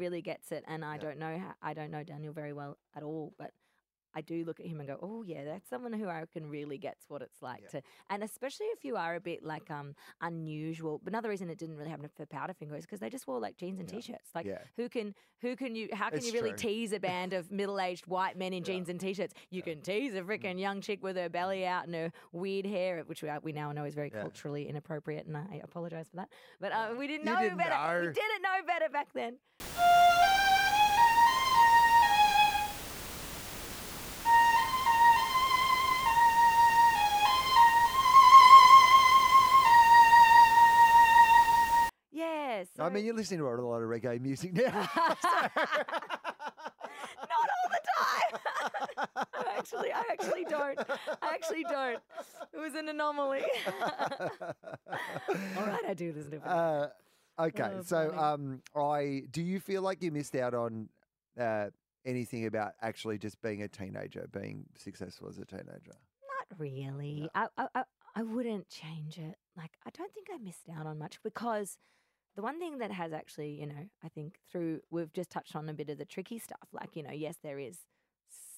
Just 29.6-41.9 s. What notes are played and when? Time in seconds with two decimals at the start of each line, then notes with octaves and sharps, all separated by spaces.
29.78 F5
30.22 G5
30.67 G#5
30.97 A#5
31.26 C6
31.57 A#5
32.02 G#5
34.26 A#5
34.56 C6
34.86 A#5
35.16 C6
36.06 A#5
36.95 G#5
37.25 C6
37.56 A#5
37.85 C6
39.65 A#5
40.54 A#5
41.45 A#5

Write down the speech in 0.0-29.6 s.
really gets it, and I Yeah. don't know. How, I don't know Daniel very well at all, but I do look at him and go, "Oh yeah, that's someone who I reckon really gets what it's like Yeah. to." And especially if you are a bit like um unusual. But another reason it didn't really happen for Powderfinger is because they just wore like jeans and t-shirts. Like Yeah. who can who can you? How can It's you really true. tease a band of middle-aged white men in jeans and t-shirts? You can tease a freaking Mm. young chick with her belly out and her weird hair, which we, we now know is very Yeah. culturally inappropriate, and I apologize for that. But uh, we didn't know didn't better. know. We didn't know better back then.